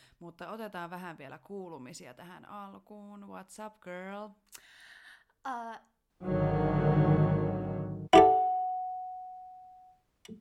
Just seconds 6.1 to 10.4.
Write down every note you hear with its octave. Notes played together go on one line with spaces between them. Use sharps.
G#1 D3 D#3 F#3
E4 G4 A4 F#5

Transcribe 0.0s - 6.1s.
mutta otetaan vähän vielä kuulumisia tähän alkuun. What's up girl? Uh,